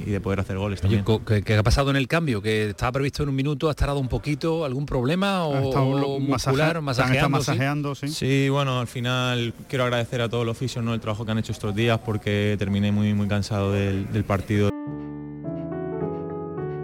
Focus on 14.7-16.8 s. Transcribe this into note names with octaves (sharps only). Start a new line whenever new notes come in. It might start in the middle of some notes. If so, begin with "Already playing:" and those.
Already playing: D4
D2 D3
E2 C#3 E3 E4
F#4
A4
F#2 E3 G#4
G#4
D2 D3 F#4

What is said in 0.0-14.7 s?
y de poder hacer goles también. ¿qué, qué ha pasado en el cambio? ¿Que estaba previsto en un minuto, has tardado un poquito? ¿Algún problema? ¿O, Ha estado o masaje- muscular, han masajeando? estado sí? Sí, bueno, al final quiero agradecer a todos los oficios ¿no? el trabajo que han hecho estos días porque terminé muy muy cansado del, del partido